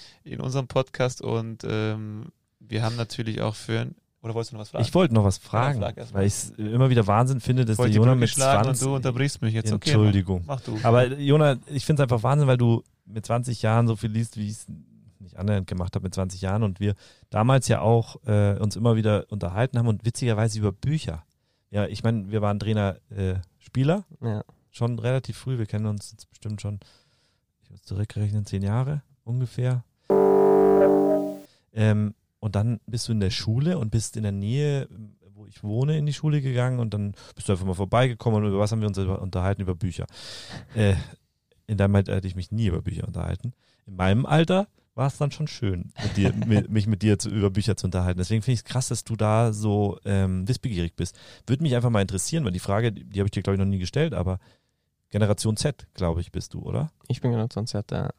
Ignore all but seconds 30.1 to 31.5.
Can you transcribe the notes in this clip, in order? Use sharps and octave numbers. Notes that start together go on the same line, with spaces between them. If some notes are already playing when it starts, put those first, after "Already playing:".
Already playing: G2 D3 G3
D5
D#5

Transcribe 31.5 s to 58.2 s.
Ähm, und dann bist du in der Schule und bist in der Nähe, wo ich wohne, in die Schule gegangen und dann bist du einfach mal vorbeigekommen und über was haben wir uns unterhalten? Über Bücher. Äh, in deinem Alter hätte ich mich nie über Bücher unterhalten. In meinem Alter war es dann schon schön, mit dir, mit, mich mit dir zu, über Bücher zu unterhalten. Deswegen finde ich es krass, dass du da so ähm, wissbegierig bist. Würde mich einfach mal interessieren, weil die Frage, die, habe ich dir, glaube ich, noch nie gestellt, aber Generation Z, glaube ich, bist du, oder? ich bin genau sonst ja da.